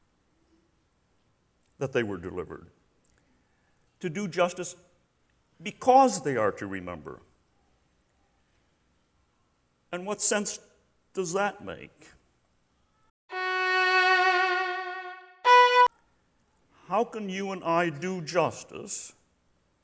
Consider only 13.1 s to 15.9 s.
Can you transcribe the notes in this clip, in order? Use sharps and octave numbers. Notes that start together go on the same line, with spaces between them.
F#4
B4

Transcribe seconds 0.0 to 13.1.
that they were delivered. To do justice because they are to remember. And what sense does that make?